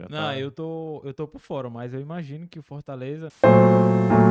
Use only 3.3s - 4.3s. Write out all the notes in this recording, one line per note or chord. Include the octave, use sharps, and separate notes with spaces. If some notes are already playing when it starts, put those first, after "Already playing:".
A#2 F#3 A3 C5
A#2 F#3 A3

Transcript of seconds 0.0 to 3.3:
Já Não, tá- eu tô, eu tô por fora, mas eu imagino que o Fortaleza,